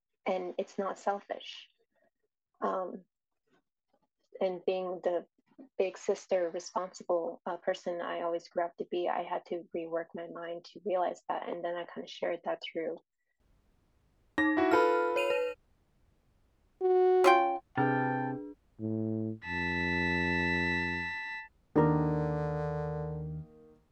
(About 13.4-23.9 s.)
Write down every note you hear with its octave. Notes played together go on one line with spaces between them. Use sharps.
D#4 A#6
E4 F#4
F4 A4 B4 F6
C#5 D#7 F7
B4
F#4
C#4 F4 G5
C3 D4 G#4 B4 G5 A5 F6
A2
F2 A5 B6
D#2 D3 D#3 A#3 D4 A#4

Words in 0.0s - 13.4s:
and it's not selfish. Um, and being the big sister responsible uh, person I always grew up to be, I had to rework my mind to realize that, and then I kind of shared that through